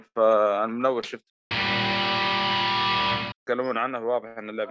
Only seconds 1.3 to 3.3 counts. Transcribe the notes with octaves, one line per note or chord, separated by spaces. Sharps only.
A#2 G3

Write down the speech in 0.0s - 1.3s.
فأنا من أول شفت